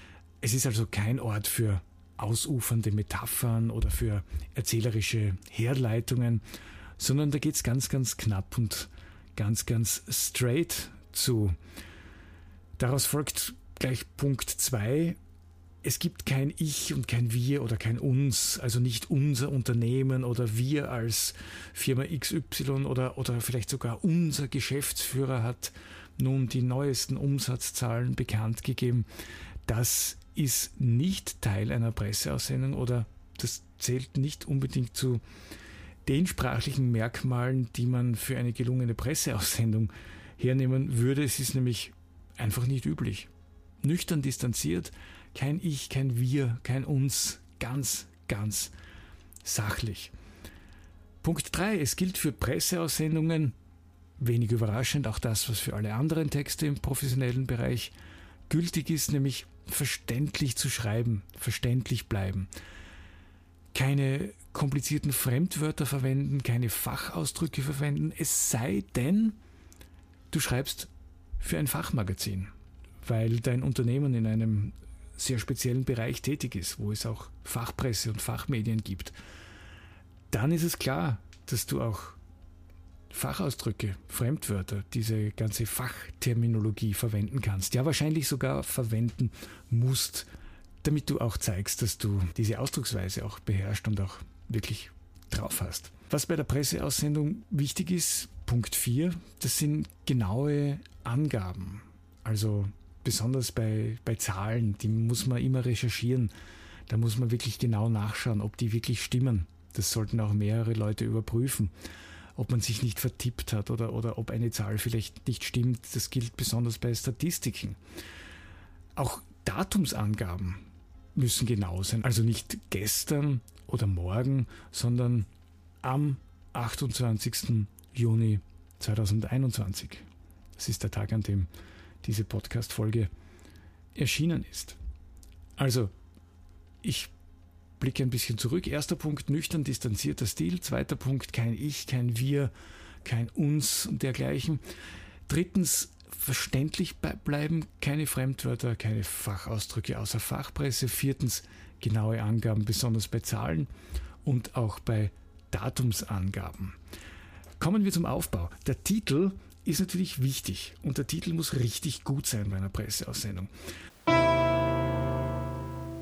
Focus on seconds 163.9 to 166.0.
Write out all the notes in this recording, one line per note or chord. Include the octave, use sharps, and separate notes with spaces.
D#2 C3 E4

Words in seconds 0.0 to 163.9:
Es ist also kein Ort für ausufernde Metaphern oder für erzählerische Herleitungen, sondern da geht es ganz, ganz knapp und ganz, ganz straight zu. Daraus folgt gleich Punkt zwei es gibt kein Ich und kein Wir oder kein Uns, also nicht unser Unternehmen oder wir als Firma XY oder, oder vielleicht sogar unser Geschäftsführer hat nun die neuesten Umsatzzahlen bekannt gegeben. Das ist nicht Teil einer Presseaussendung oder das zählt nicht unbedingt zu den sprachlichen Merkmalen, die man für eine gelungene Presseaussendung hernehmen würde. Es ist nämlich einfach nicht üblich. Nüchtern distanziert, kein Ich, kein Wir, kein Uns. Ganz, ganz sachlich. Punkt 3. Es gilt für Presseaussendungen, wenig überraschend, auch das, was für alle anderen Texte im professionellen Bereich gültig ist, nämlich verständlich zu schreiben, verständlich bleiben. Keine komplizierten Fremdwörter verwenden, keine Fachausdrücke verwenden, es sei denn, du schreibst für ein Fachmagazin, weil dein Unternehmen in einem sehr speziellen Bereich tätig ist, wo es auch Fachpresse und Fachmedien gibt, dann ist es klar, dass du auch Fachausdrücke, Fremdwörter, diese ganze Fachterminologie verwenden kannst. Ja, wahrscheinlich sogar verwenden musst, damit du auch zeigst, dass du diese Ausdrucksweise auch beherrschst und auch wirklich drauf hast. Was bei der Presseaussendung wichtig ist, Punkt 4, das sind genaue Angaben. Also besonders bei, bei Zahlen, die muss man immer recherchieren. Da muss man wirklich genau nachschauen, ob die wirklich stimmen. Das sollten auch mehrere Leute überprüfen, ob man sich nicht vertippt hat oder, oder ob eine Zahl vielleicht nicht stimmt. Das gilt besonders bei Statistiken. Auch Datumsangaben müssen genau sein. Also nicht gestern oder morgen, sondern am 28. Juni 2021. Das ist der Tag, an dem diese Podcast-Folge erschienen ist. Also, ich blicke ein bisschen zurück. Erster Punkt, nüchtern distanzierter Stil. Zweiter Punkt, kein Ich, kein Wir, kein Uns und dergleichen. Drittens, verständlich bleiben, keine Fremdwörter, keine Fachausdrücke außer Fachpresse. Viertens, genaue Angaben, besonders bei Zahlen und auch bei Datumsangaben. Kommen wir zum Aufbau. Der Titel ist natürlich wichtig und der Titel muss richtig gut sein bei einer Presseaussendung.